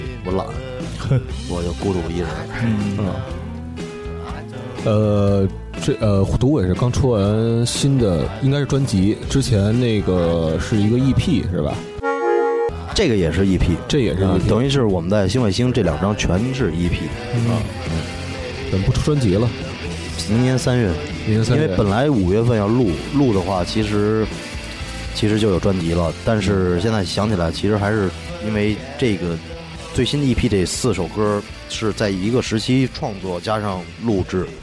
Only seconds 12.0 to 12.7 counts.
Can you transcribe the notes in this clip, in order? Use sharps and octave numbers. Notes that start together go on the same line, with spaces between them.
C#4 A#4
F4 G#4
C#4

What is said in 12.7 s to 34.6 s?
这个也是 EP，这也是等于是我们在新卫星这两张全是 EP。怎么不出专辑了？明年三月，明年三月。因为本来五月份要录录的话，其实其实就有专辑了，但是现在想起来，其实还是因为这个最新的一批这四首歌是在一个时期创作加上录制，